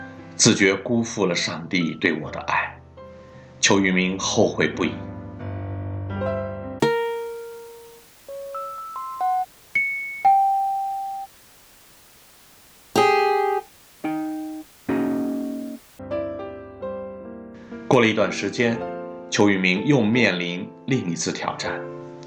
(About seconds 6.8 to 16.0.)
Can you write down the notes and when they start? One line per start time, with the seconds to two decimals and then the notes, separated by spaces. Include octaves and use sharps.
6.82 A#4
8.29 C#5
8.55 E6
8.78 E6
8.96 C6
9.21 F#5
9.75 C#7
10.25 G5
12.96 G4 G#4
14.04 D#4 G5
14.89 A#3 C#4 D#4 F#4 G#4